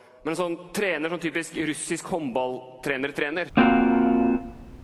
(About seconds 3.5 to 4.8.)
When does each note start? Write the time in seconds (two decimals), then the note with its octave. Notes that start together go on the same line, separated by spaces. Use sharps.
3.57 A#3 C4 F4 F#4 A#4 F5